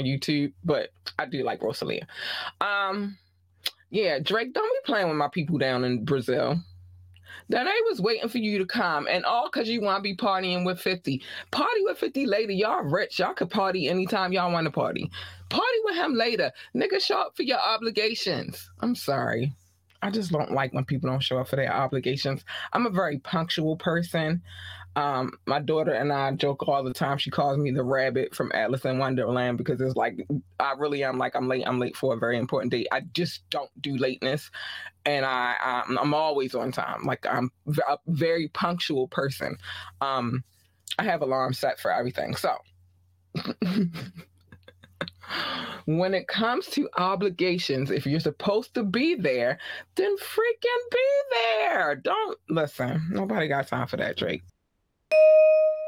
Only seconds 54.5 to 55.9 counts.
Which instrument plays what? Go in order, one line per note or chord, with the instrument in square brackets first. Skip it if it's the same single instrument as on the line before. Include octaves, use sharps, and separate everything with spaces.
[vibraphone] D#5